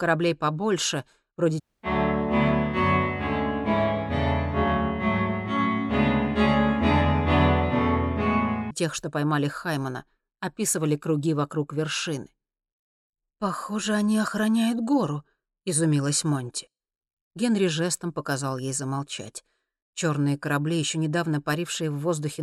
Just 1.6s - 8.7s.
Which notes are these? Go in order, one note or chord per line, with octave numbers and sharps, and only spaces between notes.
D2 D3 F#3 A3
D2 D3 F#3 B3 E4
F#2 D3 F#3 B3 F#4
D2 D3 G#3 C#4
G#2 E3 G#3 C#4 E4
E2 C#3 G#3 D4 A4
D2 C#3 F#3
G#2 F#3 A3
A2 F#3 C#4
D2 C#3 G#3 B3 D4
D2 D3 G#3 C#4 G#4
E2 D3 G#3 D4 G#4
E2 D3 F#3 B3 D4
E2 B2 A3 C#4
A2 G#3 B3 F#4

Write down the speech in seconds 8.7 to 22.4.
тех, что поймали Хаймана, описывали круги вокруг вершины. «Похоже, они охраняют гору»,— изумилась Монти. Генри жестом показал ей замолчать. Черные корабли, еще недавно парившие в воздухе